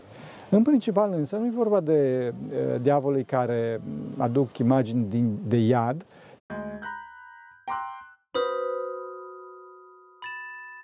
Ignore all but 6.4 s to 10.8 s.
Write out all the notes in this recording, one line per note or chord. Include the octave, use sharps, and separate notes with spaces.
D2 G#3 G6
A#5 B5 F#6 G6
G5 A#5 C6 D6 E6 F#6
F#4 B4 C5 B5 D#6 F6
B5 A6 E7